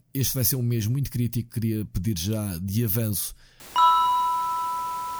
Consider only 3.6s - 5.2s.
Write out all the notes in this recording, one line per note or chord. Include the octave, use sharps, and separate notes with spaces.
B5 E6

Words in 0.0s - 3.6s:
Este vai ser um mês muito crítico. Queria pedir já de avanço